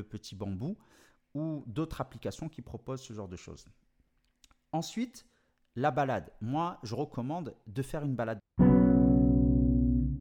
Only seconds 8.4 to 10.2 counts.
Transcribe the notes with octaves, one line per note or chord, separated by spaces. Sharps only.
B1 C#3 F#3 B3